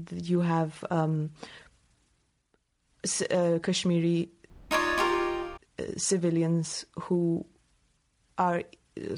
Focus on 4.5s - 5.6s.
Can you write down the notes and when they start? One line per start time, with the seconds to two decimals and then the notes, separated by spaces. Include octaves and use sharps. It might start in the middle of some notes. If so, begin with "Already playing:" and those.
4.71 D#4 F4 C#5 D5
4.98 F4 G4 A#4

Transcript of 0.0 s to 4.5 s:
You have um, uh, Kashmiri